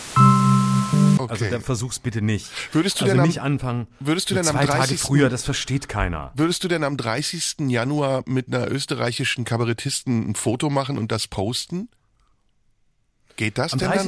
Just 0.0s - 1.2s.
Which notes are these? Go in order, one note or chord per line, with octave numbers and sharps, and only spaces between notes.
C3 G3 C6 E6
D3 G3